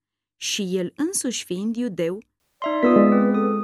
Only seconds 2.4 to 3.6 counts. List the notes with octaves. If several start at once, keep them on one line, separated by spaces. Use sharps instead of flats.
D#4 D5 E5 C6
B3 F4 D#6 E6 B6
G#3
C4 B4
A4 D#6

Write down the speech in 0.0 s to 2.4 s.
Și el însuși fiind iudeu,